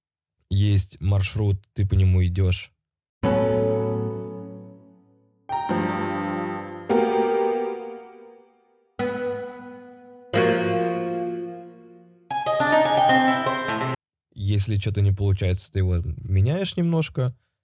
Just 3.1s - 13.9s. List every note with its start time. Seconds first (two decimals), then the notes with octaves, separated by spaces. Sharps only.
3.23 A2 F#3 B3 C#4 A4 B4
5.49 G5 A#5
5.69 G2 F3
6.89 A#3 B3 F#4 G4 A#4
8.99 B3
10.34 F3 A#3 F#4
12.31 G#5
12.46 D#5
12.60 D4
12.72 D#4
12.85 G#5
12.97 G5
13.09 C4
13.27 E4
13.46 C5
13.68 A2
13.81 C3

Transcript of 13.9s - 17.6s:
Если что-то не получается, ты его меняешь немножко